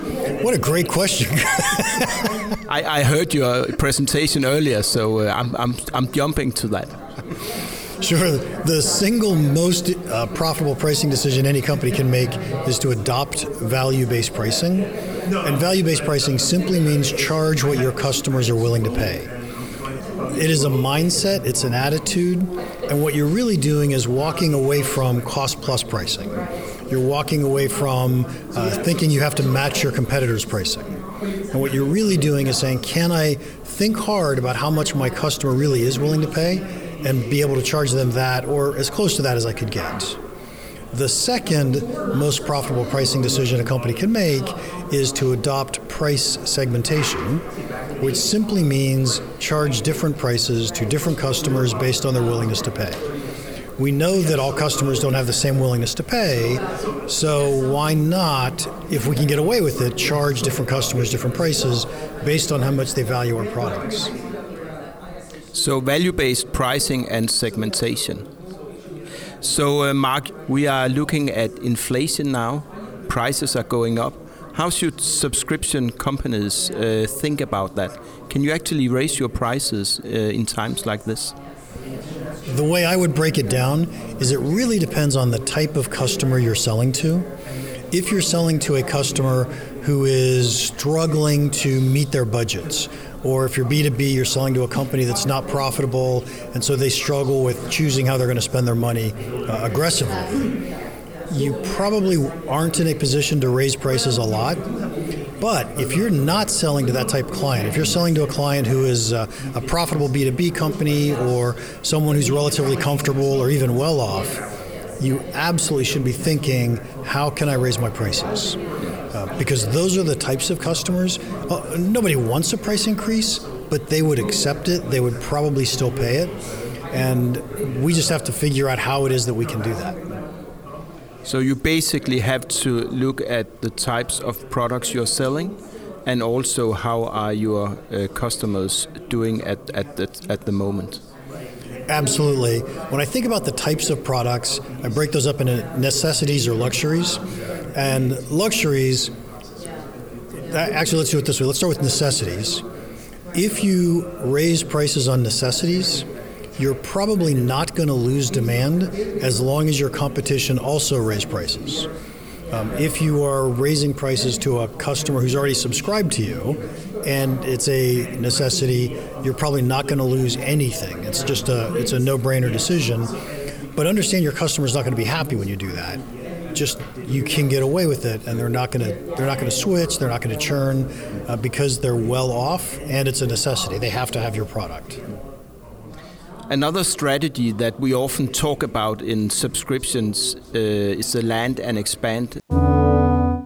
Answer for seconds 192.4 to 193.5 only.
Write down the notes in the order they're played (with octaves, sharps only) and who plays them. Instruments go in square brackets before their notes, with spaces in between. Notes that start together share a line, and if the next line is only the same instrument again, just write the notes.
[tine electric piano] E2 [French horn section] D3 [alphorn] B3 [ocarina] C#4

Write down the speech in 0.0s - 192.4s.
What a great question. I, I, heard your presentation earlier, so uh, I'm, I'm, I'm jumping to that. Sure. The single most uh, profitable pricing decision any company can make is to adopt value based pricing. And value based pricing simply means charge what your customers are willing to pay. It is a mindset, it's an attitude, and what you're really doing is walking away from cost plus pricing. You're walking away from uh, thinking you have to match your competitors' pricing. And what you're really doing is saying, can I think hard about how much my customer really is willing to pay and be able to charge them that or as close to that as I could get. The second most profitable pricing decision a company can make is to adopt price segmentation, which simply means charge different prices to different customers based on their willingness to pay. We know that all customers don't have the same willingness to pay, so why not, if we can get away with it, charge different customers different prices based on how much they value our products? So value-based pricing and segmentation. So uh, Mark, we are looking at inflation now. Prices are going up. How should subscription companies uh, think about that? Can you actually raise your prices uh, in times like this? The way I would break it down is it really depends on the type of customer you're selling to. If you're selling to a customer who is struggling to meet their budgets, or if you're B2B, you're selling to a company that's not profitable, and so they struggle with choosing how they're going to spend their money uh, aggressively. You probably aren't in a position to raise prices a lot. But if you're not selling to that type of client, if you're selling to a client who is uh, a profitable B2B company or someone who's relatively comfortable or even well off, you absolutely should be thinking, how can I raise my prices? Because those are the types of customers. Uh, nobody wants a price increase, but they would accept it. They would probably still pay it. And we just have to figure out how it is that we can do that. So you basically have to look at the types of products you're selling and also how are your uh, customers doing at, at, the, at the moment. Absolutely. When I think about the types of products, I break those up into necessities or luxuries. And luxuries, Actually, let's do it this way. Let's start with necessities. If you raise prices on necessities, you're probably not going to lose demand as long as your competition also raise prices. Um, if you are raising prices to a customer who's already subscribed to you and it's a necessity, you're probably not going to lose anything. It's just a it's a no-brainer decision. But understand your customer's not going to be happy when you do that. Just you can get away with it, and they're not going to they're not going to switch. They're not going to churn uh, because they're well off, and it's a necessity. They have to have your product. Another strategy that we often talk about in subscriptions uh, is the land and expand